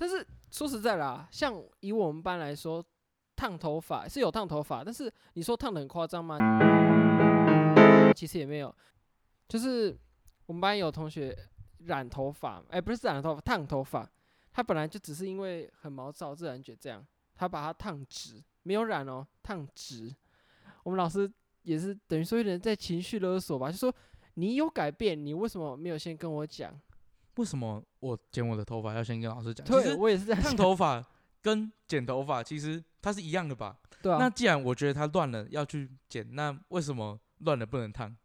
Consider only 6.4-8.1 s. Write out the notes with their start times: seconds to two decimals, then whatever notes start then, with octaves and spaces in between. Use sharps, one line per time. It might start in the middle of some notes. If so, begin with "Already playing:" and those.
Already playing: A2
6.60 E3 G#3
6.89 A2
7.19 E3 G#3
7.47 D#3
7.76 G#3 C4 E4 A4